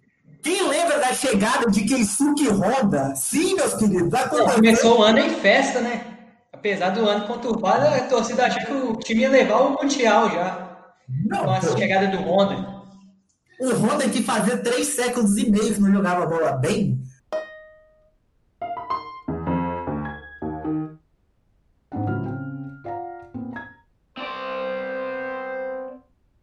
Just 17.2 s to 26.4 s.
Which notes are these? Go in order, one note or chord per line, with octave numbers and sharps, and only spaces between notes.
D#5
F5
B5
C6
E2
F2
D2
G#6
D#2
D#3
G#2 C4 D4 F#5
C#2 A2 F#3 E4 F6
C#3 C4 G5
F4 D5 F5 F#5 A#5
A#2 B3 C4
A#5 G#6
B3 C4 C5 D5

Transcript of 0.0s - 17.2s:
quem lembra da chegada de Keisuke Honda? Sim, meus queridos. Começou o ano em festa, né? apesar do ano conturbado, a torcida achou que o time ia levar o Mundial já. Não, com a chegada do Honda. O Honda que fazia três séculos e meio que não jogava bola bem,